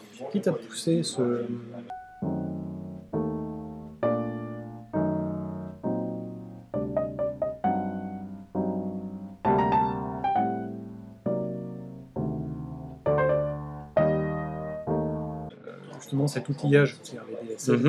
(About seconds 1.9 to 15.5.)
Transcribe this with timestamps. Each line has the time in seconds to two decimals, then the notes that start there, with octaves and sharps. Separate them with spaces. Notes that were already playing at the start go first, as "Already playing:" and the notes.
Already playing: F#5
2.22 F#2 D#3 A3 C4 D#4
3.12 D#2 D#3 A3 D#4
4.03 A#2 A3 D4 D5
4.93 F#2 D#3 A3 D#4
5.83 A#2 F#3 C4 D#4
6.74 D2 C3 G3 D4 D5
6.96 D#5
7.19 D5
7.42 D#5
7.64 G2 F#3 C4 D#4 F#5
8.55 G2 F#3 C4 D#4
9.45 D2 C3 G3 A#3 A5
9.59 A#5
9.72 A5
10.24 G5
10.36 A2 G3 C4 F#5
11.26 C3 F#3 A#3 D#4 D5
12.16 D2 C3 D#3
13.06 D2 D3 A3 D5
13.18 C5
13.29 D5
13.96 D#2 D#3 G3 D#5
14.87 D#2 D#3 A3 D#4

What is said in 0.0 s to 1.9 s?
Qui t'a poussé ce, euh,